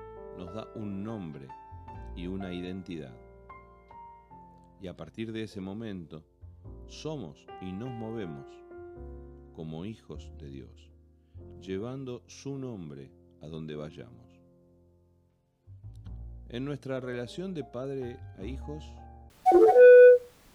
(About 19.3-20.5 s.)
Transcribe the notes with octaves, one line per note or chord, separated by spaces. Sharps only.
F#5
F4
A4
F#5
B4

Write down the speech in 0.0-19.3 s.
nos da un nombre y una identidad. Y a partir de ese momento, somos y nos movemos como hijos de Dios, llevando su nombre a donde vayamos. En nuestra relación de padre a hijos,